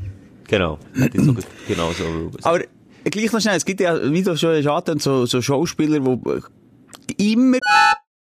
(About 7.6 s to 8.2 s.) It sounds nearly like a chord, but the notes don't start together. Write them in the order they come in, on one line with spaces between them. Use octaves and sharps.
F#6 G#5 E6 A5